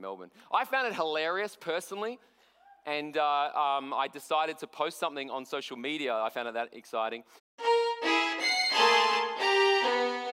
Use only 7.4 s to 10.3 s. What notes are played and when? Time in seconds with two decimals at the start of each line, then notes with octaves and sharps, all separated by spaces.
7.59 A#4
8.01 E4 G#4
8.39 F#5 C7
8.72 A3 A#3 G#4 A5 C6
9.38 G4 A#5
9.83 B3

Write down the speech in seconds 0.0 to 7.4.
Melbourne. I found it hilarious personally. And uh, um, I decided to post something on social media. I found it that exciting.